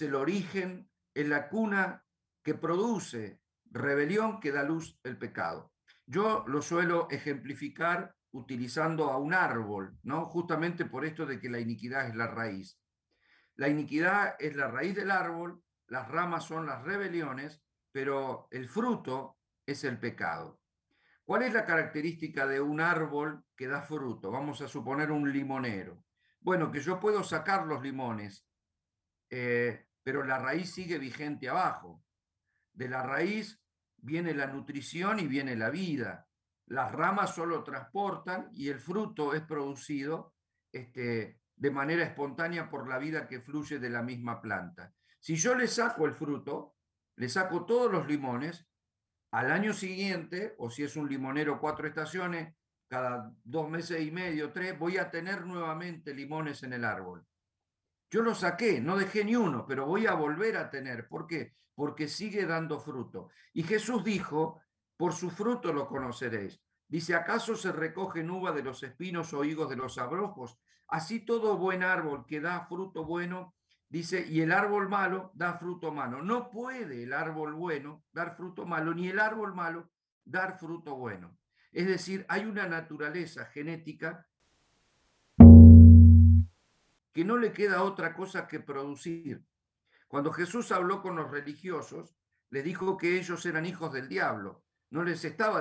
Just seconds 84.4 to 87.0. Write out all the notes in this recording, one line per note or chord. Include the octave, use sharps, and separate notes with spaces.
F2 A#3